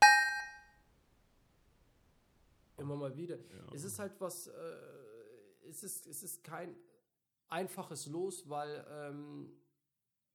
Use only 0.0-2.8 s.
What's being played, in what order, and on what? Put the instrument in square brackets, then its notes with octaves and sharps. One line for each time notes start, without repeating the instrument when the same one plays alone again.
[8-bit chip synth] G#5 G6 A#6